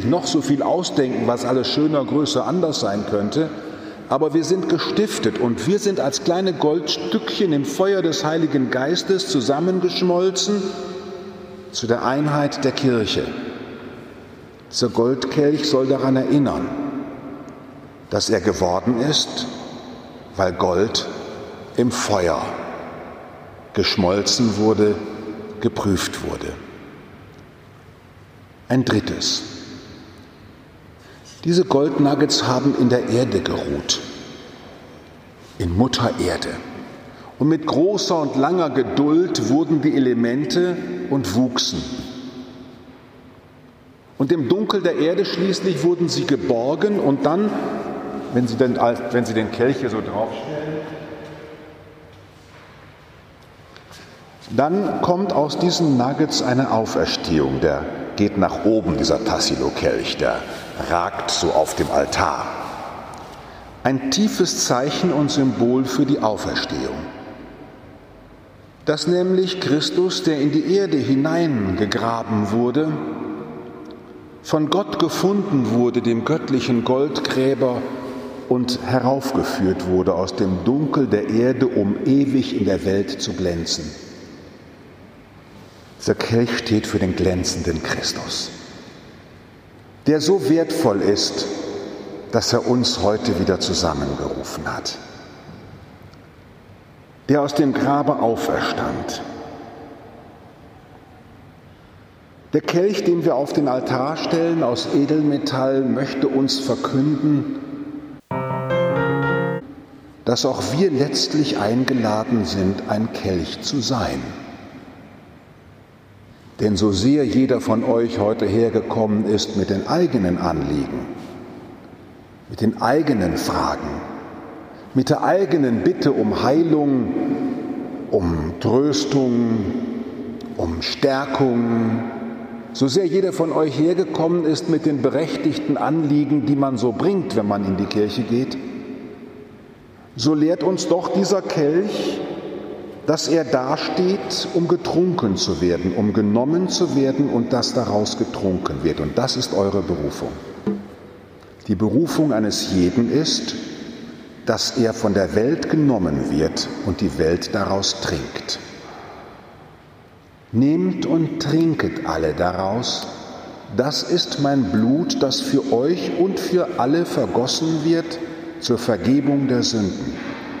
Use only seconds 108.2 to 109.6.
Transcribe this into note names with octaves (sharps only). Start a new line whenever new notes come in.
C3
C3
F3 C5
C#3
A#4
C#3
A#4
F3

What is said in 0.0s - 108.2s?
noch so viel ausdenken, was alles schöner, größer, anders sein könnte. Aber wir sind gestiftet und wir sind als kleine Goldstückchen im Feuer des Heiligen Geistes zusammengeschmolzen zu der Einheit der Kirche. Dieser Goldkelch soll daran erinnern, dass er geworden ist, weil Gold im Feuer geschmolzen wurde, geprüft wurde. Ein drittes. Diese Goldnuggets haben in der Erde geruht, in Mutter Erde. Und mit großer und langer Geduld wurden die Elemente und wuchsen. Und im Dunkel der Erde schließlich wurden sie geborgen und dann, wenn Sie, den, wenn sie den Kelch hier so draufstellen, dann kommt aus diesen Nuggets eine Auferstehung. Der geht nach oben, dieser Tassilo-Kelch, der ragt so auf dem Altar. Ein tiefes Zeichen und Symbol für die Auferstehung dass nämlich Christus, der in die Erde hineingegraben wurde, von Gott gefunden wurde, dem göttlichen Goldgräber, und heraufgeführt wurde aus dem Dunkel der Erde, um ewig in der Welt zu glänzen. Dieser Kelch steht für den glänzenden Christus, der so wertvoll ist, dass er uns heute wieder zusammengerufen hat der aus dem Grabe auferstand. Der Kelch, den wir auf den Altar stellen aus Edelmetall, möchte uns verkünden,